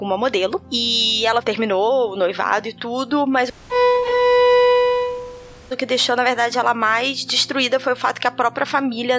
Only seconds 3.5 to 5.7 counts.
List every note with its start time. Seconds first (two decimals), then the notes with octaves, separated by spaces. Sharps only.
3.71 B4
4.05 B4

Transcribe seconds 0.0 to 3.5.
uma modelo e ela terminou o noivado e tudo, mas